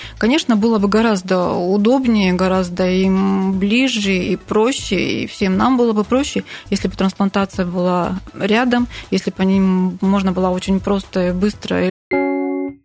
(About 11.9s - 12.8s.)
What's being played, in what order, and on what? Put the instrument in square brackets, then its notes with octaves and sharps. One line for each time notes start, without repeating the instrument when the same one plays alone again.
[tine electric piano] C#4 C7 [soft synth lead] F#4